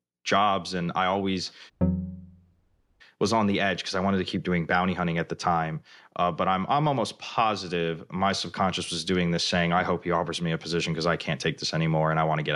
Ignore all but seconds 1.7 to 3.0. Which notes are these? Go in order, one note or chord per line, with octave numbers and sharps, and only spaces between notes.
F2 E3 F#3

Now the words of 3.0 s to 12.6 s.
was on the edge because I wanted to keep doing bounty hunting at the time. Uh, but I'm I'm almost positive my subconscious was doing this, saying, "I hope he offers me a position because I can't take this anymore and I want to get